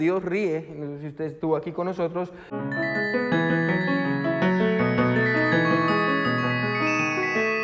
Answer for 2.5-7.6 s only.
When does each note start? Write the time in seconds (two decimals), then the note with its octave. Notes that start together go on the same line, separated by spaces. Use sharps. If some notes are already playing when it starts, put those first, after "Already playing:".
Already playing: B2 G#3 C#4
2.59 C#3
2.72 A6
2.77 E4
2.83 B6
2.95 G#3 A6
3.14 B3
3.32 E3 G#6
3.50 E3
3.68 F#3 B6
3.81 A6
3.87 C#4
4.05 C#3
4.24 E4
4.42 F#3
4.60 A3
4.79 B2 C#7
4.98 B2
5.16 A3 A6
5.26 B6
5.34 D#4 A6
5.52 E3 G#6
5.65 C#6
5.71 E3
5.77 C#6
5.88 G#3 D#6
6.07 C#4
6.25 B2 D#6
6.38 C#6
6.43 B2
6.50 B6
6.63 G#3
6.75 C#7
6.80 D#4 D#7
6.87 E7
6.99 D#3 D#7
7.11 C#7
7.17 F#4
7.23 B6
7.35 A3 B6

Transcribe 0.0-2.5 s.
Dios ríe, si usted estuvo aquí con nosotros,